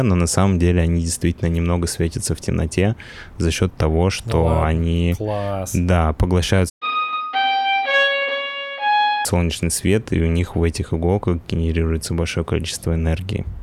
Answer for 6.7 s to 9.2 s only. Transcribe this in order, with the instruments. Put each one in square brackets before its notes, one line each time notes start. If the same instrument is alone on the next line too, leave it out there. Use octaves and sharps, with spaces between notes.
[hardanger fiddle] D#6
G5
C#5
C#5
G#5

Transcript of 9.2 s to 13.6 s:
солнечный свет, и у них в этих иголках генерируется большое количество энергии.